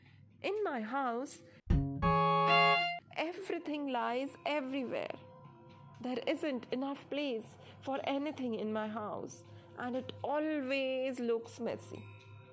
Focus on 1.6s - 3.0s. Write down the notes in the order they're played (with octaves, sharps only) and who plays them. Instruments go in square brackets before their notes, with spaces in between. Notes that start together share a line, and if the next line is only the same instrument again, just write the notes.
[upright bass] C#3
[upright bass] E3 [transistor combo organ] G#4 C#5
[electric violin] F5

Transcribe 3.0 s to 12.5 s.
everything lies everywhere. There isn't enough place for anything in my house, and it always looks messy.